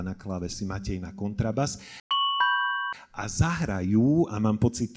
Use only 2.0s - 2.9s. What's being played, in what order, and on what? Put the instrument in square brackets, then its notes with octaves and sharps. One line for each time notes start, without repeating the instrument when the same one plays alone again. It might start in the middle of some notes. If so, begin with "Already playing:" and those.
[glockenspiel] C#6 F#7
B5 G6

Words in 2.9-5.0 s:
a zahrajú, a mám pocit,